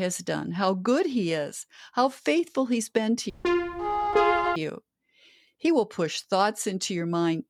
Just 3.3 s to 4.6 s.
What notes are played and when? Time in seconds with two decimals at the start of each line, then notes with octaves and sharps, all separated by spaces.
3.45 F4
3.81 G#4
4.15 F4 G#4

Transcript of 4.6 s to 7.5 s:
you. He will push thoughts into your mind